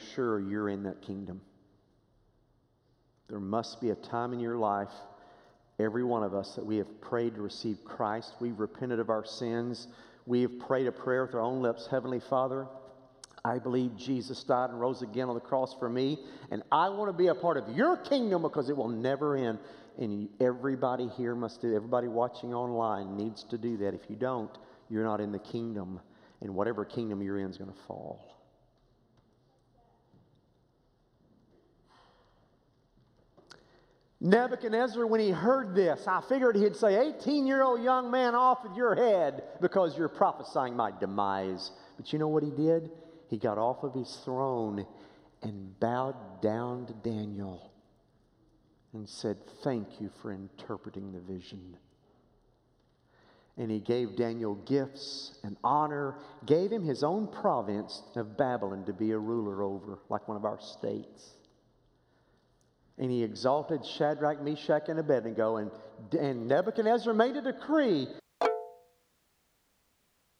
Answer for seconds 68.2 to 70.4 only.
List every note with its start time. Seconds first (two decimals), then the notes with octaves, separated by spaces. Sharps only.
68.41 A4 B4 F5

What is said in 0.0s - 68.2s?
sure you're in that kingdom. There must be a time in your life, every one of us, that we have prayed to receive Christ. We've repented of our sins. We have prayed a prayer with our own lips Heavenly Father, I believe Jesus died and rose again on the cross for me, and I want to be a part of your kingdom because it will never end. And everybody here must do, everybody watching online needs to do that. If you don't, you're not in the kingdom, and whatever kingdom you're in is going to fall. Nebuchadnezzar, when he heard this, I figured he'd say, 18 year old young man, off with your head because you're prophesying my demise. But you know what he did? He got off of his throne and bowed down to Daniel and said, Thank you for interpreting the vision. And he gave Daniel gifts and honor, gave him his own province of Babylon to be a ruler over, like one of our states. And he exalted Shadrach, Meshach, and Abednego. And, and Nebuchadnezzar made a decree.